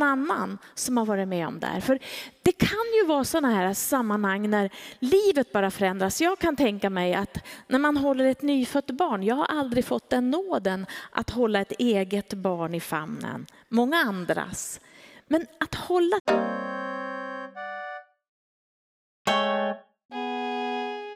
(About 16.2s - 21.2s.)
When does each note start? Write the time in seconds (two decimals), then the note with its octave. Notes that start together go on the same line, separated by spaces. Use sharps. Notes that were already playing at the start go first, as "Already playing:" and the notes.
16.28 G3 A#3 C4 D#4 C#5 G6
17.56 D5 F#5
19.27 G#3 A3 C#5 G5
20.12 B3 G#4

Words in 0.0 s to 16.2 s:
annan som har varit med om det här. För det kan ju vara sådana här sammanhang när livet bara förändras. Jag kan tänka mig att när man håller ett nyfött barn, jag har aldrig fått den nåden att hålla ett eget barn i famnen, många andras. Men att hålla